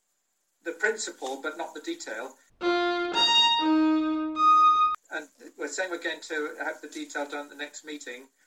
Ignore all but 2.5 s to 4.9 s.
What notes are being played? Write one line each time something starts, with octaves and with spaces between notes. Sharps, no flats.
F4
A#5
D#4
D#6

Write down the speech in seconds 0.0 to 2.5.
the principle but not the detail.